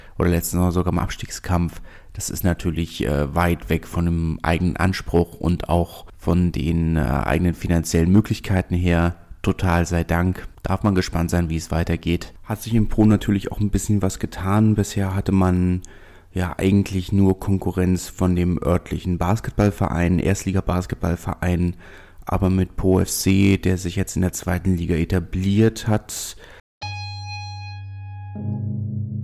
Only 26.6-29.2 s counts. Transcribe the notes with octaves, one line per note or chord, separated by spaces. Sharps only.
G2 G#5
G#2 C3 G#3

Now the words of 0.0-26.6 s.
oder letztens noch sogar im Abstiegskampf, das ist natürlich äh, weit weg von dem eigenen Anspruch und auch von den äh, eigenen finanziellen Möglichkeiten her. Total sei Dank. Darf man gespannt sein, wie es weitergeht. Hat sich im Pro natürlich auch ein bisschen was getan. Bisher hatte man ja eigentlich nur Konkurrenz von dem örtlichen Basketballverein, Erstliga-Basketballverein aber mit Po FC, der sich jetzt in der zweiten Liga etabliert hat,